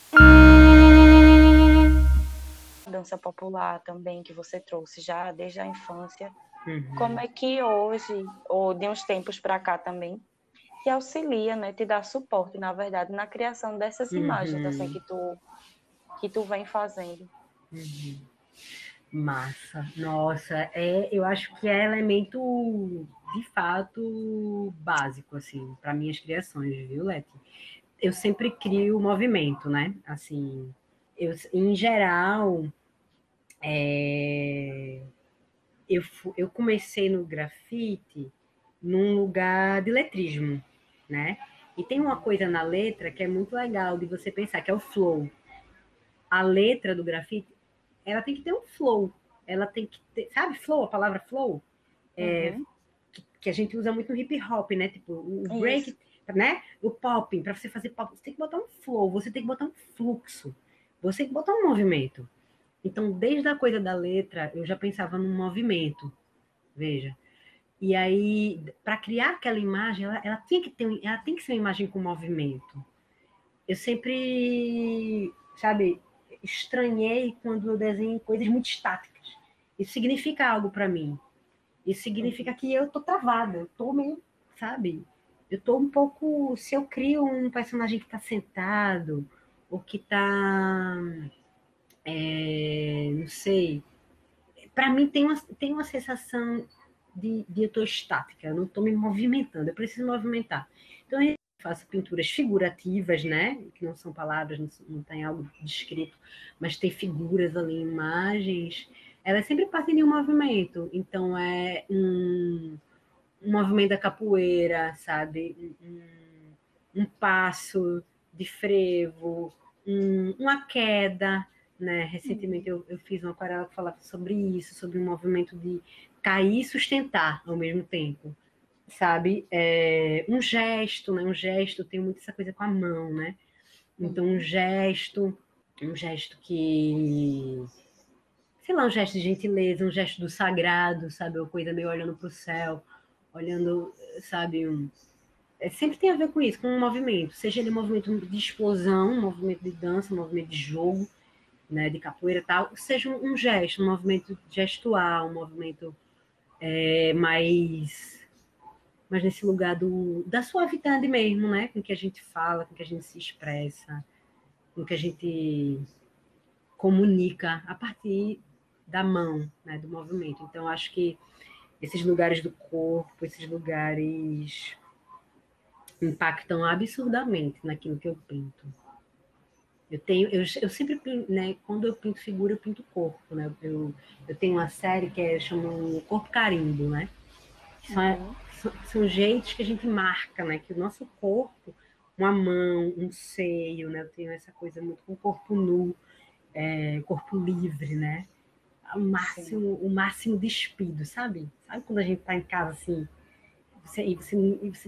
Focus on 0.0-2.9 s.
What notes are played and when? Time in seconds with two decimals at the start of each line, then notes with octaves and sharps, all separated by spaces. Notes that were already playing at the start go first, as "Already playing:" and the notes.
0.17 C2 D#4 F6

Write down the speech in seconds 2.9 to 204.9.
dança popular também que você trouxe já desde a infância. Uhum. Como é que hoje, ou de uns tempos para cá também, te auxilia, né? Te dá suporte, na verdade, na criação dessas uhum. imagens assim que tu que tu vem fazendo. Uhum. Massa, nossa, é, eu acho que é elemento de fato básico assim para minhas criações, viu, Leti? Eu sempre crio movimento, né? Assim, eu, em geral, é, eu, eu comecei no grafite num lugar de letrismo, né? E tem uma coisa na letra que é muito legal de você pensar, que é o flow. A letra do grafite ela tem que ter um flow. Ela tem que ter, sabe, flow, a palavra flow? É, uhum. que, que, a gente usa muito no hip hop, né? Tipo, o break, Isso. né? O popping, para você fazer pop, você tem que botar um flow, você tem que botar um fluxo, você tem que botar um movimento. Então, desde a coisa da letra, eu já pensava num movimento. Veja. E aí, para criar aquela imagem, ela, ela, tinha que ter, ela tem que ser uma imagem com movimento. Eu sempre, sabe, estranhei quando eu desenho coisas muito estáticas. Isso significa algo para mim. Isso significa que eu tô travada, eu tô meio, sabe? Eu tô um pouco. Se eu crio um personagem que tá sentado, ou que tá. É, não sei. Para mim tem uma, tem uma sensação de, de eu tô estática, eu não tô me movimentando, eu preciso movimentar. Então, faço pinturas figurativas, né? Que não são palavras, não, tem algo descrito, mas tem figuras ali, imagens. Elas sempre partem de um movimento. Então é um, um movimento da capoeira, sabe? Um, um passo de frevo, um, uma queda, né? Recentemente eu, eu fiz uma aquarela que falava sobre isso, sobre um movimento de cair e sustentar ao mesmo tempo sabe? É, um gesto, né? Um gesto tem muito essa coisa com a mão, né? Então, um gesto, um gesto que. Sei lá, um gesto de gentileza, um gesto do sagrado, sabe? Uma coisa meio olhando para o céu, olhando, sabe? Um, é, sempre tem a ver com isso, com um movimento, seja ele um movimento de explosão, um movimento de dança, um movimento de jogo, né, de capoeira e tal, seja um, gesto, um movimento gestual, um movimento é, mais mas nesse lugar do, da suavidade mesmo, né? Com que a gente fala, com que a gente se expressa, com que a gente comunica a partir da mão, né? Do movimento. Então, acho que esses lugares do corpo, esses lugares impactam absurdamente naquilo que eu pinto. Eu tenho, eu, eu sempre, né, quando eu pinto figura, eu pinto corpo, né? Eu, eu tenho uma série que é chama Corpo Carimbo, né? São, uhum são jeitos que a gente marca, né? Que o nosso corpo, uma mão, um seio, né? Eu tenho essa coisa muito com o corpo nu, é, corpo livre, né? O máximo, o máximo despido, sabe? Sabe quando a gente tá em casa assim, você, e, você, e você